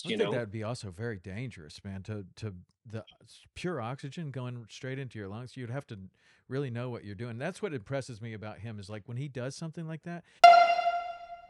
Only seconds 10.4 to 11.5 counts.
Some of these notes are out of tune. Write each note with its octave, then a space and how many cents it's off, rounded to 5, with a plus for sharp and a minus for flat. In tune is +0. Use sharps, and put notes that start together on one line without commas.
F5 -10